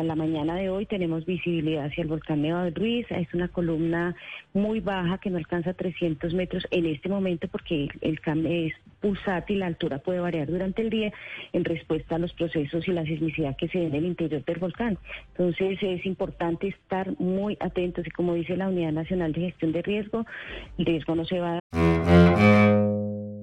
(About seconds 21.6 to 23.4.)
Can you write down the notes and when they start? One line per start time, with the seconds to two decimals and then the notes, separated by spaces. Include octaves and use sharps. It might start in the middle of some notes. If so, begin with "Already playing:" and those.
21.74 E2
22.05 F2
22.36 G#2